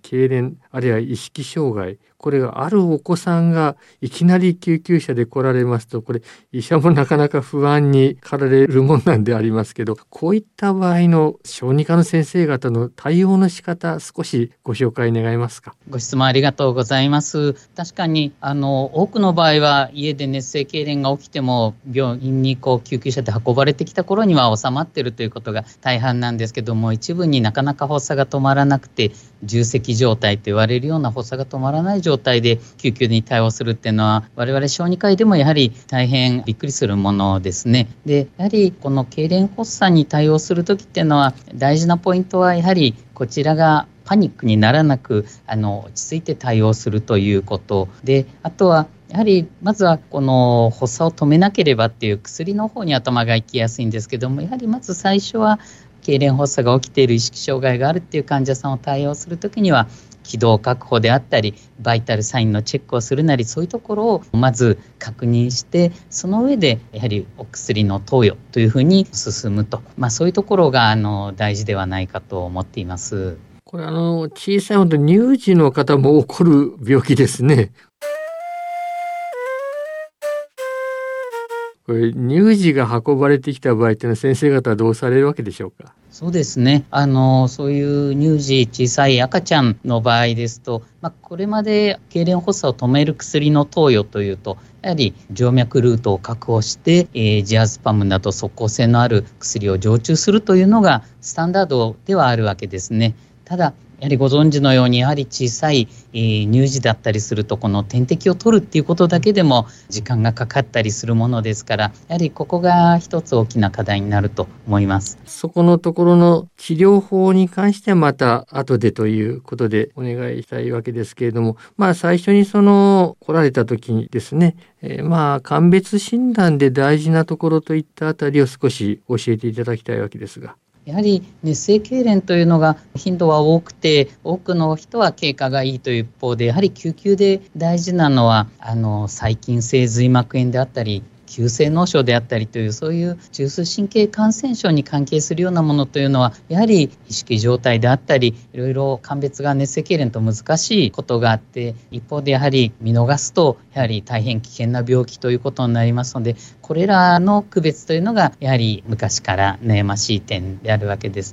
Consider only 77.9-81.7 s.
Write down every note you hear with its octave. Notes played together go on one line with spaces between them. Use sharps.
D5
D#5
E5
F5
B4
C5
C#5
D5
D#5
D5
C5
B4
A#4
A#4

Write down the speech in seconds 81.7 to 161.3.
これ乳児が運ばれてきた場合っていうのは先生方はどうされるわけでしょうか？そうですね。あの、そういう乳児、小さい赤ちゃんの場合ですと、まあ、これまで痙攣発作を止める薬の投与というと、やはり静脈ルートを確保して、えー、ジアズパムなど即効性のある薬を常駐するというのがスタンダードではあるわけですね。ただ、やはりご存知のようにやはり小さい、え、乳児だったりするとこの点滴を取るっていうことだけでも時間がかかったりするものですからやはりここが一つ大きな課題になると思いますそこのところの治療法に関してはまた後でということでお願いしたいわけですけれどもまあ最初にその来られた時にですね、えー、まあ鑑別診断で大事なところといったあたりを少し教えていただきたいわけですが。やはり熱性痙攣というのが頻度は多くて多くの人は経過がいいという一方でやはり救急で大事なのはあの細菌性髄膜炎であったり急性脳症であったりというそういう中枢神経感染症に関係するようなものというのはやはり意識状態であったりいろいろ鑑別が熱性痙攣と難しいことがあって一方でやはり見逃すとやはり大変危険な病気ということになりますのでこれらの区別というのがやはり昔から悩ましい点であるわけです。